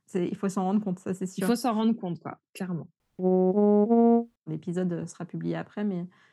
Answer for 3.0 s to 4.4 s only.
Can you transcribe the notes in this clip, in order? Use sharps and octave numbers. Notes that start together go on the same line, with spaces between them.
F#3
G#3
A#3